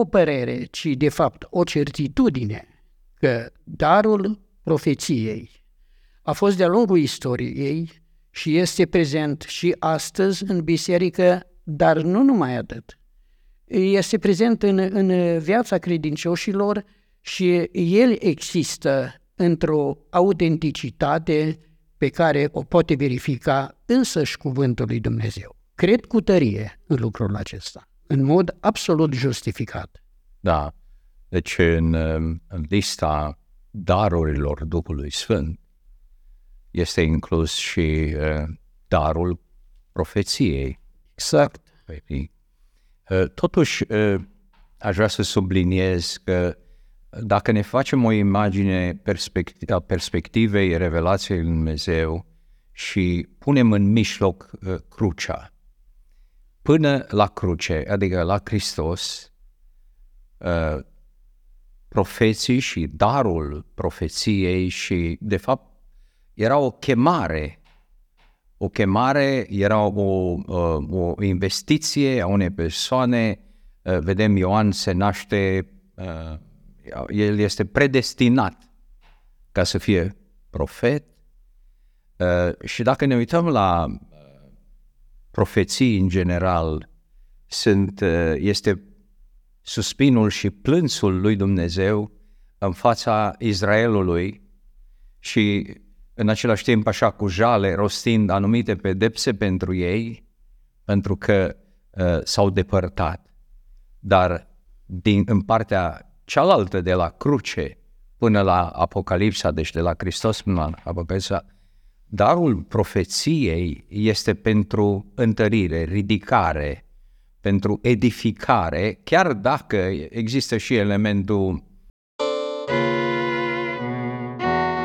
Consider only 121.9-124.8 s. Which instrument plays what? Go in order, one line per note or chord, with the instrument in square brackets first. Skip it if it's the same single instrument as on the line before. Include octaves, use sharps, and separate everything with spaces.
[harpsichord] C4 D4 A4
[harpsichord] D#2 C#3 [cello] F4 B4
[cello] B2
E2 F#4